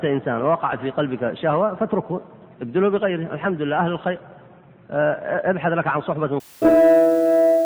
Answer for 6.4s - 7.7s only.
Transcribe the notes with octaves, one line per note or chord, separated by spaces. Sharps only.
E4 B4 E5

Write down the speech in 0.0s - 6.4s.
إنسان ووقعت في قلبك شهوة فاتركه ابدله بغيره الحمد لله أهل الخير. آه، ابحث لك عن صحبة